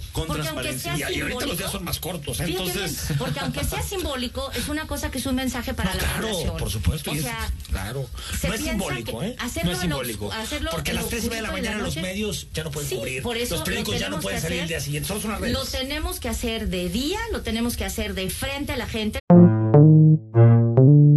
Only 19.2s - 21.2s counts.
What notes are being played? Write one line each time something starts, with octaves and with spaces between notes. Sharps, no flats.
A2 F3
D3
D#3
A#2
C3
D3